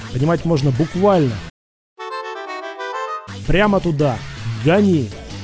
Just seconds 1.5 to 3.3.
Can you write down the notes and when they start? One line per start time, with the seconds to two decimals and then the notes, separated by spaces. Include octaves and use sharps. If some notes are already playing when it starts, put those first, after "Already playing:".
1.99 F#4 A4
2.10 A4 C5
2.22 F#4 A4
2.35 E4 G4
2.47 D#4 F#4
2.61 E4 G4
2.78 G4 B4
2.93 A4 C5
3.07 D#5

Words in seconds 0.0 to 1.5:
Понимать можно буквально.